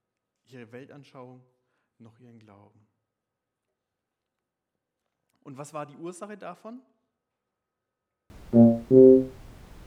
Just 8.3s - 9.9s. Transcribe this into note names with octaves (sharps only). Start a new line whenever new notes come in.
A#2
C3